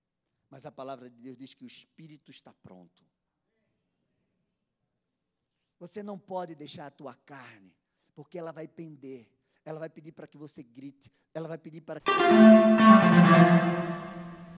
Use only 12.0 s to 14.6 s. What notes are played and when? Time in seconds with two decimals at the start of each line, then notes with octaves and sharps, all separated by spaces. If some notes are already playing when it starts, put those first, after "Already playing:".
12.08 G4
12.20 F4
12.31 A3
12.80 A3
12.90 G3
13.02 F3
13.13 F3
13.25 E3
13.34 F3